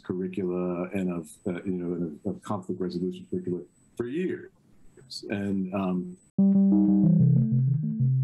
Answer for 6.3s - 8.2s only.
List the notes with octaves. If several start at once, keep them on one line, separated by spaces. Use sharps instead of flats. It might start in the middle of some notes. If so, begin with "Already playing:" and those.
G3
G3
D#4
G3
E3
C3
A3
C3
D#3
A3
C3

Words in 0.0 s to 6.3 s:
curricula and of uh, you know of, of, conflict resolution curricula for years, and, um,